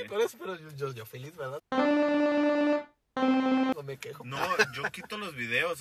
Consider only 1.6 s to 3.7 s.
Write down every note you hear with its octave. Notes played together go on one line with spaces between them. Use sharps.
C4
D4
C4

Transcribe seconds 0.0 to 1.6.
por eso, pero yo, yo, yo feliz, ¿verdad?